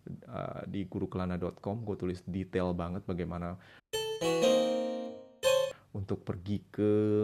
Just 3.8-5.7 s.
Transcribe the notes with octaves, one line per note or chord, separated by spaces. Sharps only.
A4
E3 F#4
A#3 C4 D#4
A4 C5 C#5 G#5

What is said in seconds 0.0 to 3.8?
uh, di gurukelana.com. Gue tulis detail banget bagaimana